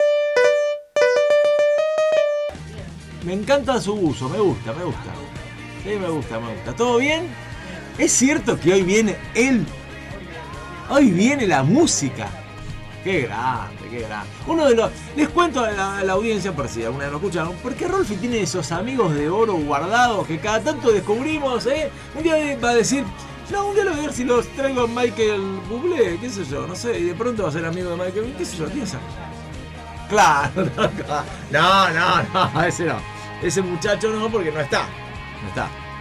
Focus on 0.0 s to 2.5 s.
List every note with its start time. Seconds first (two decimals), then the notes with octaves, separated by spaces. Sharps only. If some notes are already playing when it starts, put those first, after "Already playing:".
Already playing: D5
0.36 B4
0.44 D5
0.96 D5
1.01 B4
1.16 D5
1.30 D5
1.44 D5
1.59 D5
1.78 D#5
1.98 D#5
2.12 D#5
2.17 D5